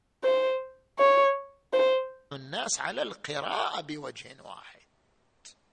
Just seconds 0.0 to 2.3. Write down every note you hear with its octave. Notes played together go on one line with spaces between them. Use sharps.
C5
C#5
C5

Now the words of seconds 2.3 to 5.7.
الناس على القراءة بوجه واحد.